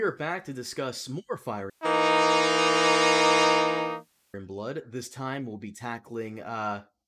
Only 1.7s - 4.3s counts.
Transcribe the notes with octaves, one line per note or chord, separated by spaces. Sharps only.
E3 A#3 D#4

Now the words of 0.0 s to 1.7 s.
are back to discuss more Fire